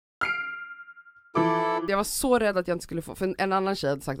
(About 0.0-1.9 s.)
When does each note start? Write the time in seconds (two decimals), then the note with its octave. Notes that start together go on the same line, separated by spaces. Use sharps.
0.21 F6 C7 D7
1.35 E3 F3 E4 A4 D6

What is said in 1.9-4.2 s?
Jag var så rädd att jag inte skulle få, för en annan tjej hade sagt